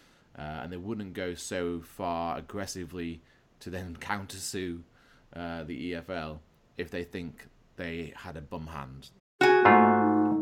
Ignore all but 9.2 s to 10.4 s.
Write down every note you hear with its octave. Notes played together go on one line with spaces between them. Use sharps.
F#4 G#4 G#5
G#2 A3 A#3 F4
D#4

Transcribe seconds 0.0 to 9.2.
uh, and they wouldn't go so far aggressively to then countersue uh, the EFL if they think they had a bum hand.